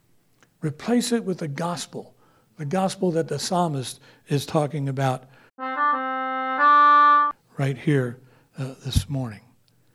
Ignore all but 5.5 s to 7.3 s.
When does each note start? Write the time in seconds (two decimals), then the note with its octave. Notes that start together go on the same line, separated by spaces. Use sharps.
5.60 C4
5.77 D4
5.93 C4
6.58 D4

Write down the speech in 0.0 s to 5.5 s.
Replace it with the gospel, the gospel that the psalmist is talking about